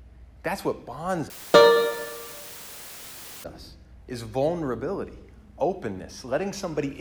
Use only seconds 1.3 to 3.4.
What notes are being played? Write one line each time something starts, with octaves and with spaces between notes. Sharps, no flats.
A#4 D5